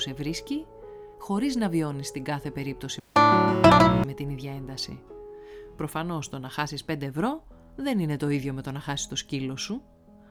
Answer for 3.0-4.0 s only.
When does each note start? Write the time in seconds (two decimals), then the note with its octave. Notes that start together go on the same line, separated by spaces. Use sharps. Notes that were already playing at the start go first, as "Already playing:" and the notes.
3.16 A2 D4
3.32 F#3
3.48 F#3
3.64 B1 E4
3.71 D4
3.80 A2 E4